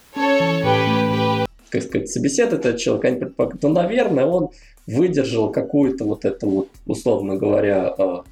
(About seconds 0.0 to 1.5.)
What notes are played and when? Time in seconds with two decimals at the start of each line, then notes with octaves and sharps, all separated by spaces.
0.16 C#4 A4 C#5
0.40 E3
0.63 A2 G4 B4
0.87 A3
1.10 A2 G4 B4